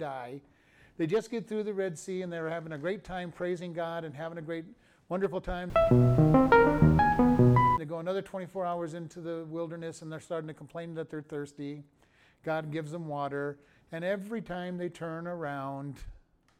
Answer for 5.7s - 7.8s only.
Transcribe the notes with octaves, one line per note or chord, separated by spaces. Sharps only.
E5
B2
D#3
C4
A#4
D4
D#2
G#5
B3
B2
B5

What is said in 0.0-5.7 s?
die. They just get through the Red Sea, and they're having a great time praising God and having a great, wonderful time.